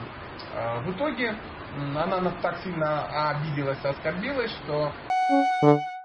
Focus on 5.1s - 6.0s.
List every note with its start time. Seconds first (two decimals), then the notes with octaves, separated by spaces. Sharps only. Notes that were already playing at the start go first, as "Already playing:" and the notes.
Already playing: F#5
5.30 C#4
5.63 D3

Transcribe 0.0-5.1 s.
э, в итоге она так сильно обиделась, оскорбилась, что